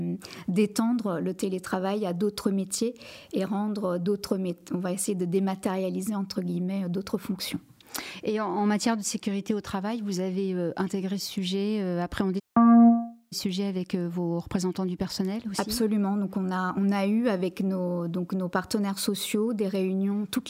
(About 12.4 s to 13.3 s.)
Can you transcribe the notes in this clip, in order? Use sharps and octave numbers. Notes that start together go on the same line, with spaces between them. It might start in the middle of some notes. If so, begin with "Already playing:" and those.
A#3